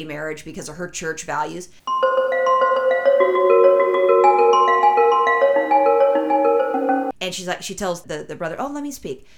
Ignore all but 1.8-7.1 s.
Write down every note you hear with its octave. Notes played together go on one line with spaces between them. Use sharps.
C6
C5
C5
F5
C6
C5
C5
F5
C#5
F#4
F#4
A#4
C#5
F#4
F#4
A#4
G#5
A#4
C6
F5
G#5
A#4
C6
F5
C#5
D#4
G#5
A#4
C#5
D#4
G#5
A#4
C5
C#4
C#4